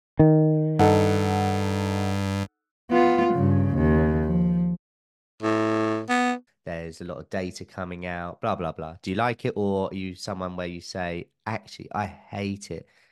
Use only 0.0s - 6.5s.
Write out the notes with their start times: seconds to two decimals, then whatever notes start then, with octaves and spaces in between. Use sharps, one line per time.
0.19 D#3
0.79 G2 D#4 A4 F#5
2.91 B3 F4
3.34 G2 C#3
3.76 D#2
4.24 F3
5.43 A2
6.09 B3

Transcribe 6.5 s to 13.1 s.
There's a lot of data coming out, blah, blah, blah. Do you like it? Or are you someone where you say, actually, I hate it?